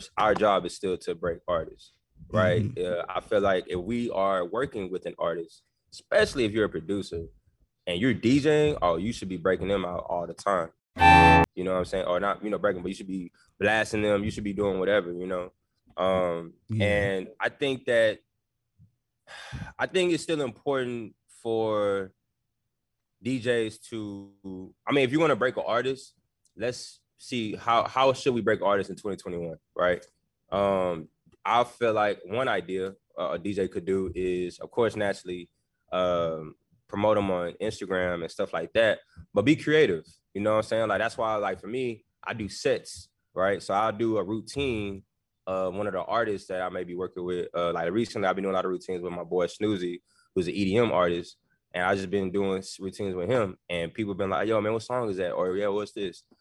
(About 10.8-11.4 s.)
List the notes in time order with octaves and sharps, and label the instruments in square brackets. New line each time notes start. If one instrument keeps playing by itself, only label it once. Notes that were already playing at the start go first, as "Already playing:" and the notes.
[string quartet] E2 C#3 E3 G5 A5